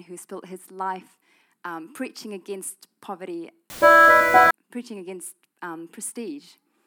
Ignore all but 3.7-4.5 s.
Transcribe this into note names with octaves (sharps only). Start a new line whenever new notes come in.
E4 D5
B4 D#5
E4 F#5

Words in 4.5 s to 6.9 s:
preaching against um, prestige.